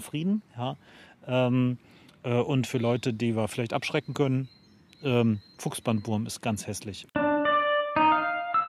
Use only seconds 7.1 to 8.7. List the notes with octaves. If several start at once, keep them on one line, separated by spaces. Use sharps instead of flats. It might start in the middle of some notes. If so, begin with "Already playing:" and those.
D4
D5
D#4
F5
E6